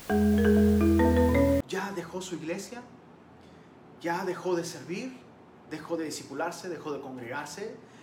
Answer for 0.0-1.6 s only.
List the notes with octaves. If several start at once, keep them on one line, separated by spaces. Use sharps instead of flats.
E2 G#3 G#4
E2 A#4
G#3 G#4
E2
E2 E4
B3 B4
E2
B3 B4
B2
C#4 C#5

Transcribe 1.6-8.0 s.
ya dejó su iglesia, ya dejó de servir, dejó de discipularse, dejó de congregarse,